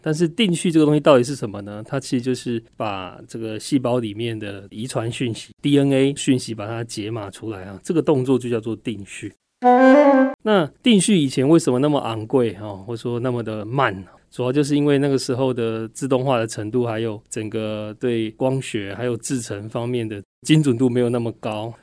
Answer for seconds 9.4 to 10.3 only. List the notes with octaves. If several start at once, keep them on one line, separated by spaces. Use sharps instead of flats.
B3
C4
D4
C#4
C4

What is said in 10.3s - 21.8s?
那定序以前为什么那么昂贵哈，或者说那么的慢？主要就是因为那个时候的自动化的程度，还有整个对光学还有制程方面的精准度没有那么高。